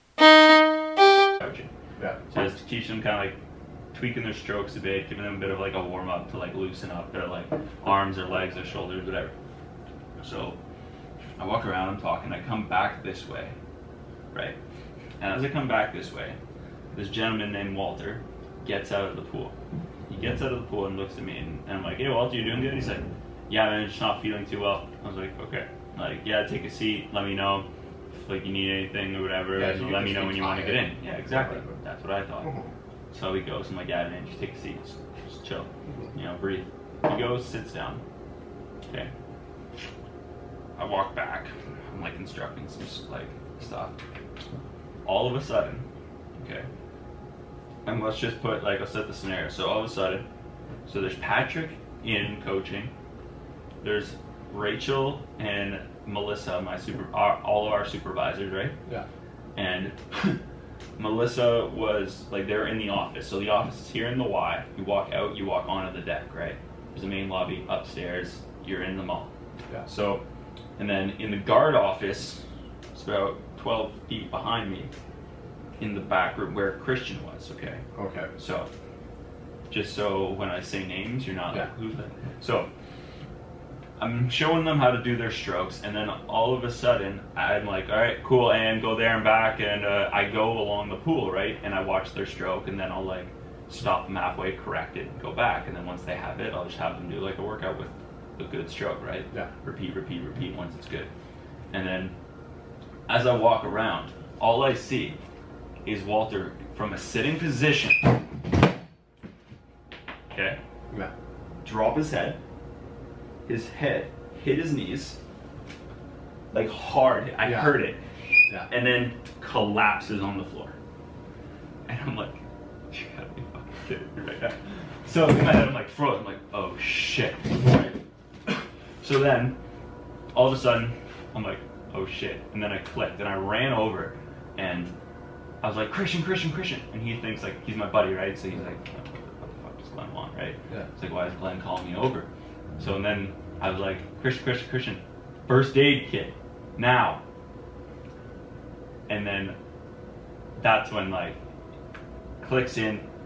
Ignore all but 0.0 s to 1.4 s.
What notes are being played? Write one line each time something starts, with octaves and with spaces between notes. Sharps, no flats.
D#4
G4